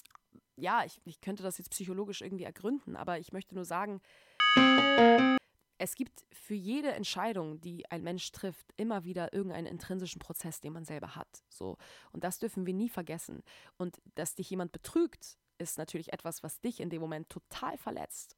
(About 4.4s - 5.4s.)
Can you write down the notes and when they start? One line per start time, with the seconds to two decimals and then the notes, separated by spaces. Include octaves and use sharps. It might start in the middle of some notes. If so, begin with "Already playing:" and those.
Already playing: D#6 G#6 C#7 F#7
4.57 C4
4.78 C#4
4.98 A#3
5.18 C4